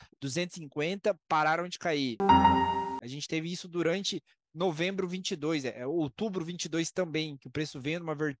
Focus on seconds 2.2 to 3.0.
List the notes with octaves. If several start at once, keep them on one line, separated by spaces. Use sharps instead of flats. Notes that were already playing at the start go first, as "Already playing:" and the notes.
Already playing: G3
F2 A#5
A#5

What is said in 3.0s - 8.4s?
A gente teve isso durante novembro 22, é, é outubro 22 também, que o preço vem numa,